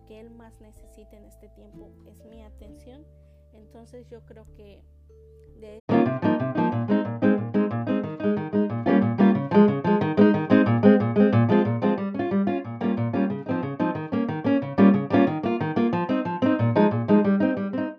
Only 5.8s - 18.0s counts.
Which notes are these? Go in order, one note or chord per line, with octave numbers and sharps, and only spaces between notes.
D#3 A#3 C#4 F4
C3
F3 A#3 D#4
C3
F3 A#3 D#4
A#2
G#3 C4 D#4
A#2
G#3 C4 D#4
A#2
G#3 C4 D#4
A#2
G#3 C4 D#4
D#3
G#3 D#4
D#3
G#3 D#4
A#2
G3 A#3 C#4 F4
A#2
G3 A#3 C#4 F4
C#3
F3 G#3
C#3
F3 G#3
D#3
G#3 C4 D#4
D#3
G#3 C4 D#4
A#2
G#3 C4
A#2
G#3 C4
A#2
F3 G#3 C4 F4
A#2
F3 G#3 C4 F4
G3
C#4 F4
G3
C#4 F4
A#2
G3 A#3 C#4 F4
A#2
G3 A#3 C#4 F4
C#3
F3 C4 D#4
C#3
F3 C4 D#4
D#3
A#3 C#4
D#3
A#3 C#4
C#3
G3 A#3 C#4 F4
C#3
G3 A#3 C#4 F4
D#3
A#3 F4
D#3
A#3 F4
F3
C4 D#4
F3
C4 D#4
A#2
F3 G#3 D#4
A#2
F3 G#3 D#4
G3
C4 D#4
G3
C4 D#4